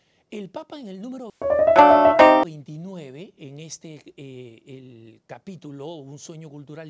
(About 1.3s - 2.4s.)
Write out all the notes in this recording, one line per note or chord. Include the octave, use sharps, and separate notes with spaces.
C#5
D5
D#5
E5
F#3 A3 D4 F5
E5
E5
C4 D#4 G4 D#5